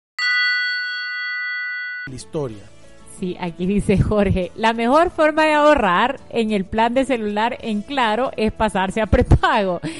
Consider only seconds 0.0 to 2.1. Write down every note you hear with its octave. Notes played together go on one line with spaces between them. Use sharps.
D#6 F#6 B6